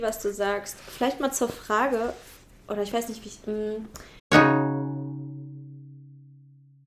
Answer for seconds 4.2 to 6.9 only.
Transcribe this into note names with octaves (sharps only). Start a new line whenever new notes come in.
C#3 D#4 F#4 C#5